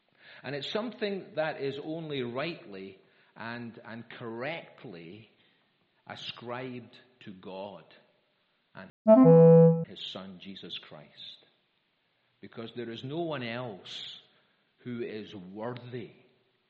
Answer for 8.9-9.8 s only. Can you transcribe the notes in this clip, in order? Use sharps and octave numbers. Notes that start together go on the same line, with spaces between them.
A3
C4
E3